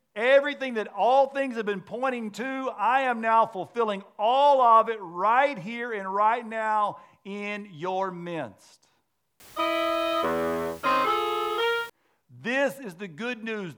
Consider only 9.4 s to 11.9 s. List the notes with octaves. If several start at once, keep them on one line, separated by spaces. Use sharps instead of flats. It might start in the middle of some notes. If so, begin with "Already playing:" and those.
E4 D#5
E2
D#3 C4 C#4 D#4
F4 G#4 A4
A#4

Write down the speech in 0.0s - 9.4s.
everything that all things have been pointing to, I am now fulfilling all of it right here and right now in your midst.